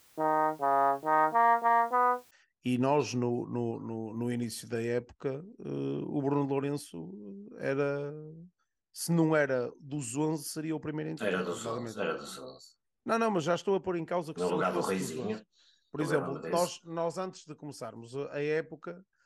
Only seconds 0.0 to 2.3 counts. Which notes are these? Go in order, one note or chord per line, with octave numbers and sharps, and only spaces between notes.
D#3
C#3
D#3
A#3
A#3
B3